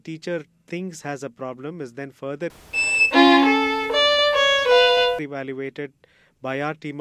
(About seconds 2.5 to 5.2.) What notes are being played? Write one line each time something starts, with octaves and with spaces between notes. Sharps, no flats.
E7
C#4 F4
A4
D5
C#5
B4 F5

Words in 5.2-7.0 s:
evaluated by our team